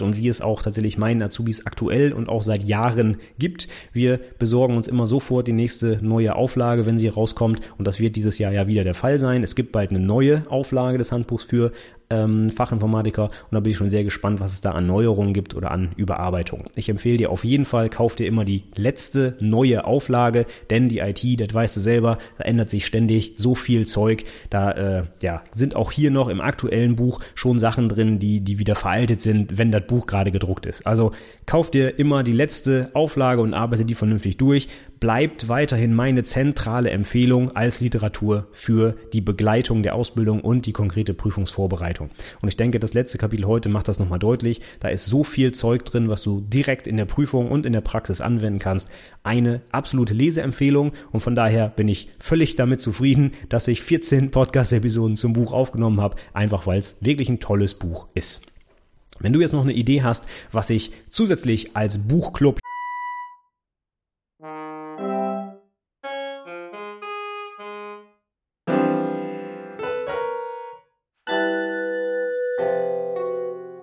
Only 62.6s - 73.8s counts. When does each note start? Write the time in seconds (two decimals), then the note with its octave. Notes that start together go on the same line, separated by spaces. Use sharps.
62.65 B5
64.42 D#3
64.98 G3 C4 E5
66.04 C#4
66.46 F3
66.73 G#3
67.02 G#4
67.59 G#3
68.67 E3 F3 G3 B3 C4 D4
69.79 A4 B4
70.07 A#4 B4 C#5
71.27 G3 E4 B4 A5 F#6 A6
72.58 C3 F3
73.16 F#4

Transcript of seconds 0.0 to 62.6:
und wie es auch tatsächlich meinen Azubis aktuell und auch seit Jahren gibt. Wir besorgen uns immer sofort die nächste neue Auflage, wenn sie rauskommt und das wird dieses Jahr ja wieder der Fall sein. Es gibt bald eine neue Auflage des Handbuchs für ähm, Fachinformatiker und da bin ich schon sehr gespannt, was es da an Neuerungen gibt oder an Überarbeitungen. Ich empfehle dir auf jeden Fall, kauf dir immer die letzte neue Auflage, denn die IT, das weißt du selber, da ändert sich ständig so viel Zeug. Da äh, ja, sind auch hier noch im aktuellen Buch schon Sachen drin, die, die wieder veraltet sind, wenn das Buch gerade gedruckt ist. Also kauf dir immer die letzte Auflage und arbeite die vernünftig durch. Bleibt weiterhin meine zentrale Empfehlung als Literatur für die Begleitung der Ausbildung und die konkrete Prüfungsvorbereitung. Und ich denke, das letzte Kapitel heute macht das nochmal deutlich. Da ist so viel Zeug drin, was du direkt in der Prüfung und in der Praxis anwenden kannst. Eine absolute Leseempfehlung und von daher bin ich völlig damit zufrieden, dass ich 14 Podcast-Episoden zum Buch aufgenommen habe, einfach weil es wirklich ein tolles Buch ist. Wenn du jetzt noch eine Idee hast, was ich zusätzlich als Buchclub